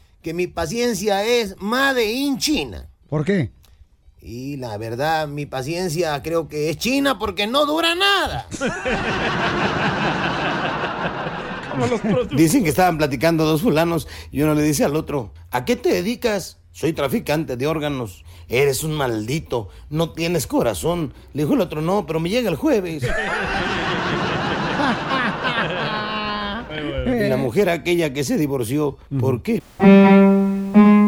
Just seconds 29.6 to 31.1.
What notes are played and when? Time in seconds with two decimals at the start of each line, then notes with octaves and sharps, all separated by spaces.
29.81 G3
30.75 G#3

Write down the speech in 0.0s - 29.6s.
que mi paciencia es made in China. ¿Por qué? Y la verdad, mi paciencia creo que es china porque no dura nada. Dicen que estaban platicando dos fulanos y uno le dice al otro, ¿a qué te dedicas? Soy traficante de órganos. Eres un maldito, no tienes corazón. Le dijo el otro, no, pero me llega el jueves. Y la mujer aquella que se divorció, ¿por qué?